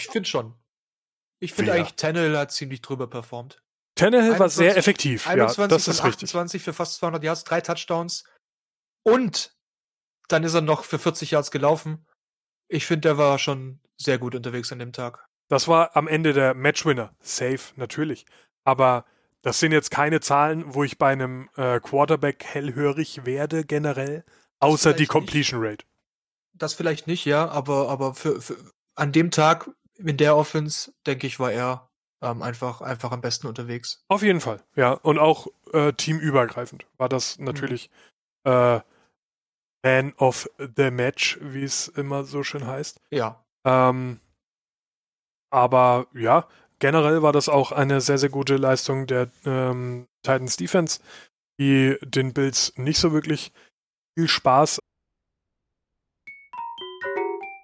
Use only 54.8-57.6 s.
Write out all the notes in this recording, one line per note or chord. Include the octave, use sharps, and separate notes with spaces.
C#7
A#5 B5
F#4 G7
G4 C#5 B5 F#6 A#6
F4 G4 G#4 F#5 A#5 C#7
G5 D7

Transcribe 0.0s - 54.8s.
ich finde schon. Ich finde eigentlich, Tannehill hat ziemlich drüber performt. Tannehill war sehr effektiv. 21 ja, das ist 28 richtig. für fast 200 Yards, drei Touchdowns. Und dann ist er noch für 40 Yards gelaufen. Ich finde, der war schon sehr gut unterwegs an dem Tag. Das war am Ende der Matchwinner. Safe, natürlich. Aber das sind jetzt keine Zahlen, wo ich bei einem äh, Quarterback hellhörig werde generell, außer die Completion nicht. Rate. Das vielleicht nicht, ja, aber, aber für, für an dem Tag in der Offense, denke ich, war er ähm, einfach, einfach am besten unterwegs. Auf jeden Fall, ja. Und auch äh, teamübergreifend war das natürlich mhm. äh, Man of the Match, wie es immer so schön heißt. Ja. Ähm, aber ja, generell war das auch eine sehr, sehr gute Leistung der ähm, Titans Defense, die den Bills nicht so wirklich viel Spaß